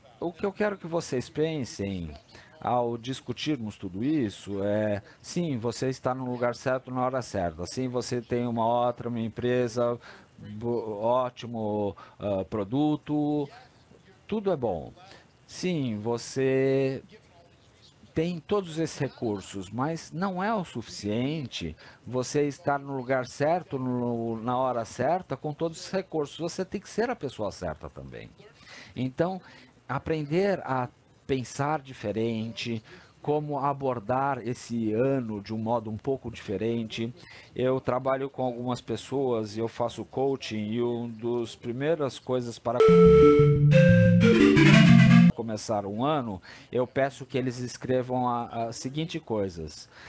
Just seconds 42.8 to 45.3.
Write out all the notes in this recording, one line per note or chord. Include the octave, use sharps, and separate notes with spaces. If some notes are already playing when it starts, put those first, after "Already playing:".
Already playing: A4
F3
D2
D4
D3
D3
F3 C5
A2
F3
A3 A#4
F4
D4 G4
D3 E4
G3
F3 A3
C3 A#3
A3
F3 A#3